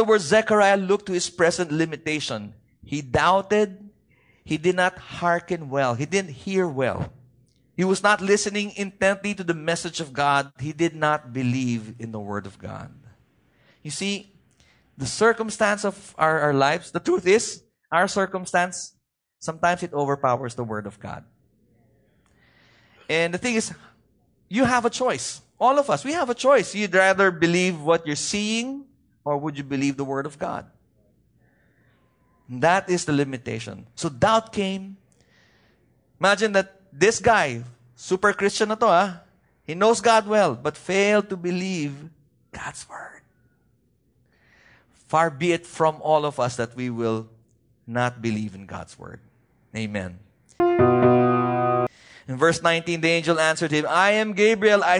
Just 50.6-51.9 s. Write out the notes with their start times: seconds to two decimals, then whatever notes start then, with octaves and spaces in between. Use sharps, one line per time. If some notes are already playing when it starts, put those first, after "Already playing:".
Already playing: F4
50.79 B2
51.02 B2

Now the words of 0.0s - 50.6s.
words, Zechariah looked to his present limitation. He doubted. He did not hearken well. He didn't hear well. He was not listening intently to the message of God. He did not believe in the word of God. You see, the circumstance of our, our lives, the truth is, our circumstance sometimes it overpowers the Word of God. And the thing is, you have a choice. All of us, we have a choice. You'd rather believe what you're seeing or would you believe the Word of God? That is the limitation. So doubt came. Imagine that this guy, super Christian na to ah, he knows God well, but failed to believe God's Word. Far be it from all of us that we will not believe in God's Word. Amen.